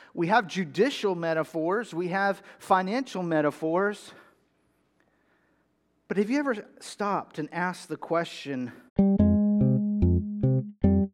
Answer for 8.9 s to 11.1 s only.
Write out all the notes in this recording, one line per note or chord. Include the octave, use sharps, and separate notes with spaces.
G3
F2 G#3
C3
F2
C3
F2 G3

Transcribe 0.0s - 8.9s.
we have judicial metaphors, we have financial metaphors, but have you ever stopped and asked the question,